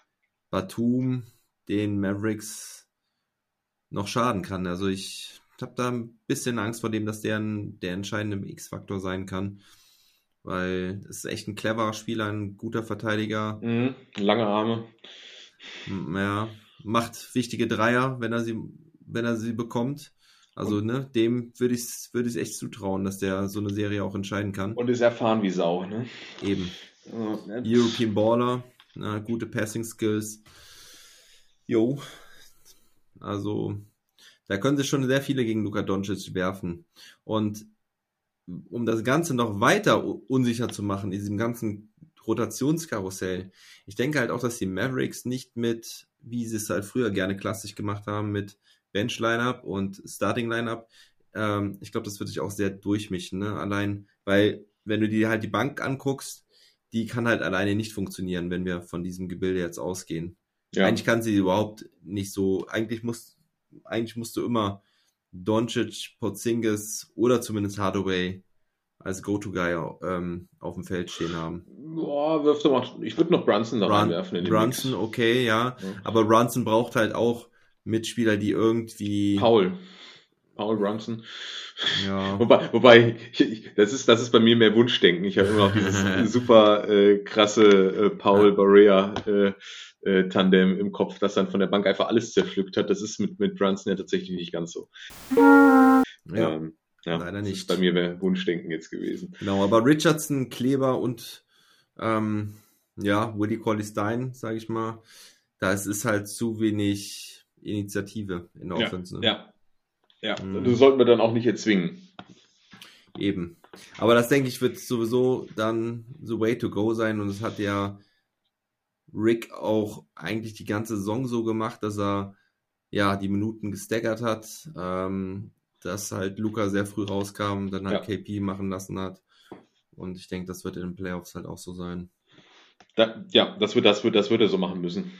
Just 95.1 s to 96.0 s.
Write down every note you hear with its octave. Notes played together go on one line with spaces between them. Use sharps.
C4
C#4 A#4
C4